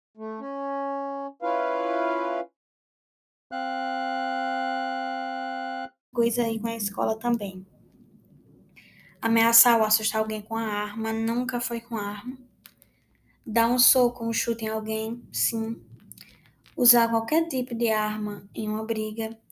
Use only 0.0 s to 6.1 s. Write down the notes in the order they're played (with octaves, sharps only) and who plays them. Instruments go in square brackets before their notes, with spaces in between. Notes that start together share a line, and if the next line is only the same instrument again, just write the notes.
[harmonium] A3
C#4
C#4 E4 F4 B4 F5
[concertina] C4 F5 F#6